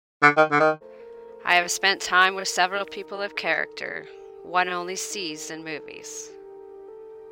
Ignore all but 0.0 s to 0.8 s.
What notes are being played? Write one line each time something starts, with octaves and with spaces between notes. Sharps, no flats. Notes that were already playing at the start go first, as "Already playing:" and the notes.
D3
D#3
D3
D#3